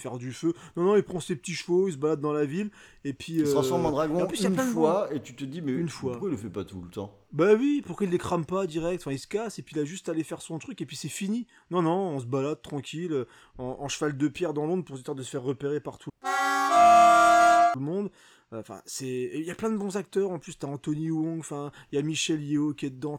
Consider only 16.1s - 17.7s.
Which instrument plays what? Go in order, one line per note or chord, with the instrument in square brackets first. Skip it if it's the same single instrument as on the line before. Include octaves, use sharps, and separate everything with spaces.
[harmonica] C#4 G4
[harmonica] E4 D6 [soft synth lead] F5